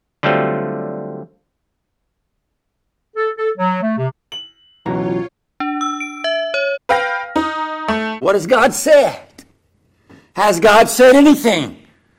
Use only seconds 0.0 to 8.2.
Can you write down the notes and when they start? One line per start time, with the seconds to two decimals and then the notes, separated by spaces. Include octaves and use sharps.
0.23 D3 F#3 G3 A3 C4 F4
3.16 A4
3.38 A4
3.58 F#3
3.82 A3
3.98 C3
4.32 F#7
4.86 C#2 F#2 B2 E3 F#3 F4 C#5 A#5
5.60 D4
5.81 E6
6.00 D7
6.24 E5
6.54 C#5
6.89 B4 F5 G5 F6 A#6
7.36 D#4
7.88 A3